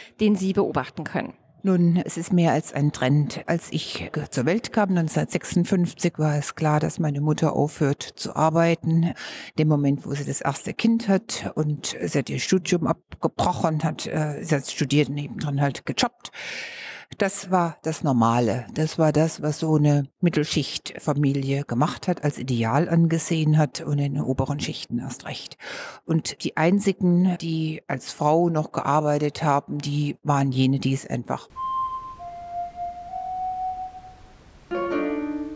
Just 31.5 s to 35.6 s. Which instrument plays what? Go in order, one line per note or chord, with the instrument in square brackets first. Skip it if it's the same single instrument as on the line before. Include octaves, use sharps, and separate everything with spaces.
[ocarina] C6
F5
F#5
[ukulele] F4 C#5
D4 D#4 A4